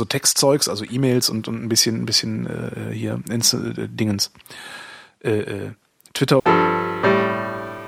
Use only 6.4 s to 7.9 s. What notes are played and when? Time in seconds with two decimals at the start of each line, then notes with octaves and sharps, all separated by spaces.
6.46 G2 F3 A4
7.03 A2 G3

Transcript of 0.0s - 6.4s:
Textzeugs, also E-Mails und, und ein bisschen, ein bisschen äh, hier Insta, äh, Dingens, äh, äh, Twitter